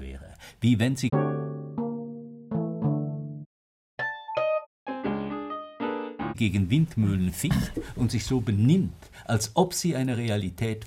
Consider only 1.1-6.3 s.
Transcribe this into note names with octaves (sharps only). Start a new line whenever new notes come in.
D3 A3 C4 F#4 G4 C#5
A#3
E3 A3
D3 A3
A5
D#5
C4 G#5
C#2 G#3 D4
D4 G#4
D#5
A#3 D4 G#4 A4 B4
D2 A2 F4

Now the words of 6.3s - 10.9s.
gegen Windmühlen ficht und sich so benimmt, als ob sie eine Realität